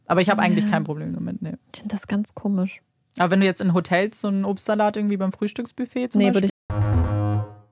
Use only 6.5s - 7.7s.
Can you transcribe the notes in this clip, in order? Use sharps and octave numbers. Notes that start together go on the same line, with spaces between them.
G#2
G#2
E2
G#2